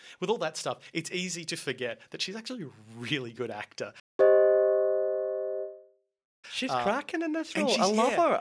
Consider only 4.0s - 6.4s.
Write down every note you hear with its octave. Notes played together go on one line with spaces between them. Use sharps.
G4 C5 D#5